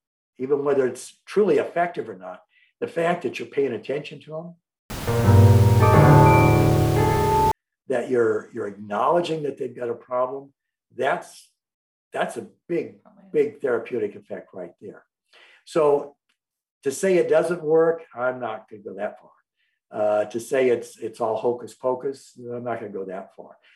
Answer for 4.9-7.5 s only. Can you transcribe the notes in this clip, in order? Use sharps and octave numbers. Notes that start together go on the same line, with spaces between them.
A#2
G2 A#2
G4 A4 D#5 D6
E1 A2 D3 G#4 C#5 D5
D7
G#4 A4